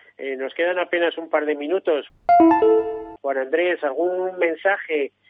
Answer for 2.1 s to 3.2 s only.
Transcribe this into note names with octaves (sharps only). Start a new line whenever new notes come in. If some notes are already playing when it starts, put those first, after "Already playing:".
F5
E4
A5
A4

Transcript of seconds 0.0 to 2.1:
Eh, nos quedan apenas un par de minutos.